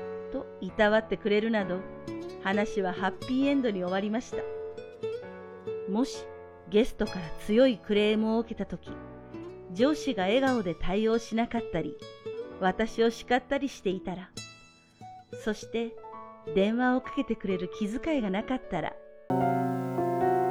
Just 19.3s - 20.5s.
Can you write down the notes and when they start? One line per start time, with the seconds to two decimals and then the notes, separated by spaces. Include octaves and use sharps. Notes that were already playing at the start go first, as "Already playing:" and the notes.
Already playing: C3 F#3 F#5
19.41 F5
19.98 F4
20.21 F#4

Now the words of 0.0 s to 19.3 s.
といたわってくれるなど話はハッピーエンドに終わりました。もしゲストから強いクレームを受けたとき、上司が笑顔で対応しなかったり、私を叱ったりしていたら、そして電話をかけてくれる気遣いがなかったら、